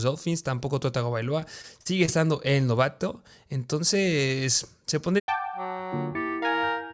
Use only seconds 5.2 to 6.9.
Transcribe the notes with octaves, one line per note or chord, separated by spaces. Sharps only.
F#5 G5 A5 D6
F#3
D3 A#3 F4
E4 G4 A6 C#7
A#4 F5 G#5
G6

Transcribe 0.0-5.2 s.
Dolphins, tampoco Totago Bailoa, sigue estando el novato. Entonces se pone